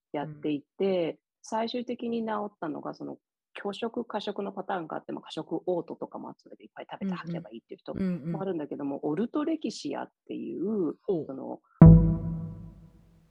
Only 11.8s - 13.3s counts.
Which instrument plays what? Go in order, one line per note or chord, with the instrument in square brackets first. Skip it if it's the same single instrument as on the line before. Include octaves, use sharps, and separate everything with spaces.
[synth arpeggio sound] G#1 E3